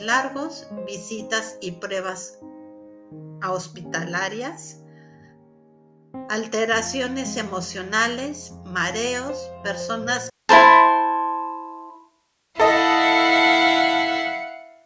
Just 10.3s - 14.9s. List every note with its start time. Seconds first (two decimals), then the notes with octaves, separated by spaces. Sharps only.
10.49 E4 A#4 C5 A5
12.60 E4 A4 D#5 F5 F#5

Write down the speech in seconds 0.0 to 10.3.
largos, visitas y pruebas hospitalarias, alteraciones emocionales, mareos, personas